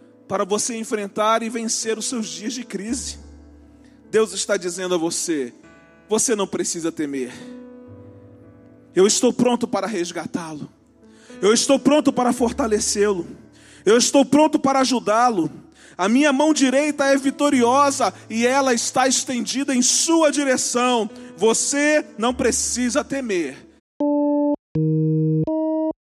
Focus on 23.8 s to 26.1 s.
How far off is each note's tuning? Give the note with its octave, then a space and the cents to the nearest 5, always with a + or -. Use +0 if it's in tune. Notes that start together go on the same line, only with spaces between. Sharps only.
D4 -15
D#3 +15
D#4 +25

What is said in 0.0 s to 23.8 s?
para você enfrentar e vencer os seus dias de crise. Deus está dizendo a você: você não precisa temer. Eu estou pronto para resgatá-lo. Eu estou pronto para fortalecê-lo. Eu estou pronto para ajudá-lo. A minha mão direita é vitoriosa e ela está estendida em sua direção. Você não precisa temer,